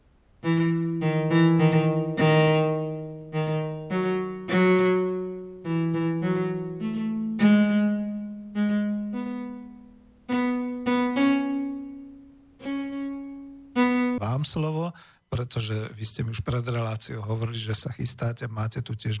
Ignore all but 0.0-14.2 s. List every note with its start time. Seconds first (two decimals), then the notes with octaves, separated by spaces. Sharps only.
0.43 E3
1.02 D#3
1.30 E3
1.59 D#3
2.17 D#3
3.34 D#3
3.91 F#3
4.48 F#3
5.65 E3
5.94 E3
6.22 F#3
6.80 A3
7.39 G#3
8.55 G#3
9.13 B3
10.29 B3
10.86 B3
11.16 C#4
12.62 C#4
13.76 B3